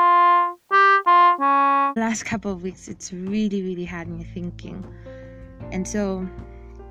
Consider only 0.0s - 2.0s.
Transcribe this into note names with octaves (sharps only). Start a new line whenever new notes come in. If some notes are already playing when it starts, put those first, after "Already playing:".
Already playing: F4
G4
F4
C#4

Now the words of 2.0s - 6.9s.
last couple of weeks, it's really, really had me thinking and so